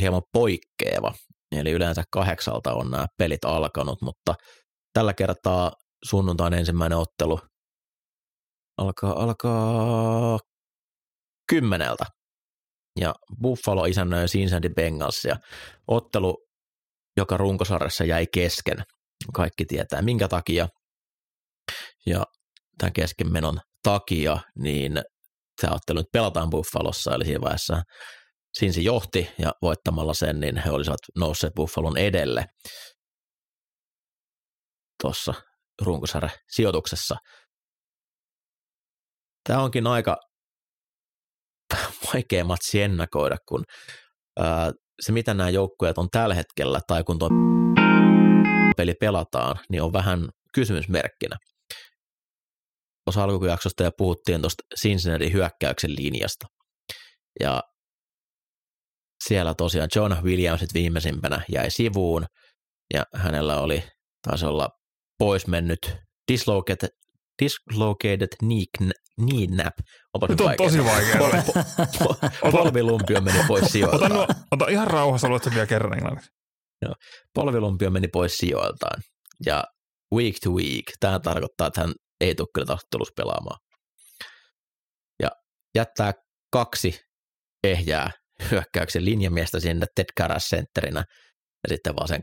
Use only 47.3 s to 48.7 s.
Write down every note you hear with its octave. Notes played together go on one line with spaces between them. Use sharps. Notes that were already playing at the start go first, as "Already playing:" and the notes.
Already playing: F3 A#3
F3 G#3 C4 D#4 A#4
G#4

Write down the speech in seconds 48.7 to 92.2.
peli pelataan, niin on vähän kysymysmerkkinä. Tuossa alkujaksosta ja puhuttiin tuosta Cincinnati hyökkäyksen linjasta. Ja siellä tosiaan John Williamsit viimeisimpänä jäi sivuun ja hänellä oli, taisi olla pois mennyt dislocated, dislocated knee, knee nap. Onpa Nyt on vaikea. tosi vaikea. Pol, pol, pol, polvilumpio meni pois sijoiltaan. Ota, no, ota ihan rauhassa, luot vielä kerran englanniksi. Joo. Polvilumpio meni pois sijoiltaan. Ja week to week, tämä tarkoittaa, että hän ei tule kyllä taas pelaamaan. Ja jättää kaksi ehjää hyökkäyksen linjamiestä sinne Ted Karras sentterinä ja sitten vasen